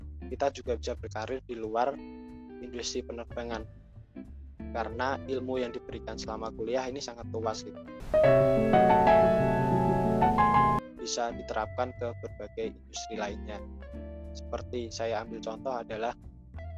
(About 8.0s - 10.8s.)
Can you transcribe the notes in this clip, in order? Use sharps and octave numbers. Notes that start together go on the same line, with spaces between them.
D#5
C3 C#5 E5
C3
A3
F#3 D#5 F#5
A3 F#5 A5
A3 E5 G#5
F#3
C3
C3
F#3
F#3
A3
E2 F#5 A5
E2 G#5 C6
C3 G#5 C6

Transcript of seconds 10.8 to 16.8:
bisa diterapkan ke berbagai industri lainnya seperti saya ambil contoh adalah